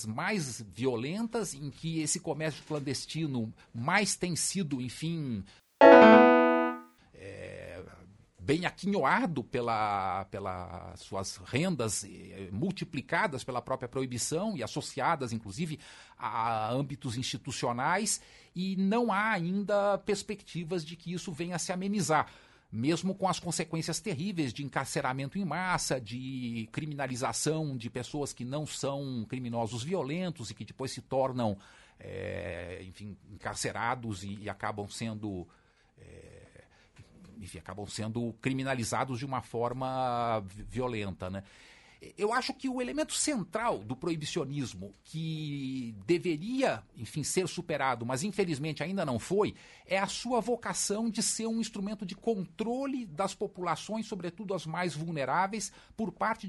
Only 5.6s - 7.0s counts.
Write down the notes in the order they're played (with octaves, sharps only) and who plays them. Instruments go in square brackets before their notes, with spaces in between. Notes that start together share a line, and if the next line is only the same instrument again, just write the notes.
[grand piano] C#4 [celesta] E4 B4 E5 A5
[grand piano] B3
A3
B3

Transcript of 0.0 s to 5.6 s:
mais violentas, em que esse comércio clandestino mais tem sido, enfim,